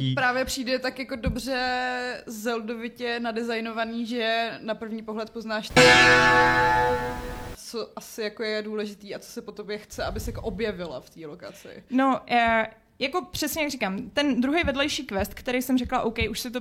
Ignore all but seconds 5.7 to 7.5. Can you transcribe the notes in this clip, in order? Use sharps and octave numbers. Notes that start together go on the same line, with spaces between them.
B2 B3 E4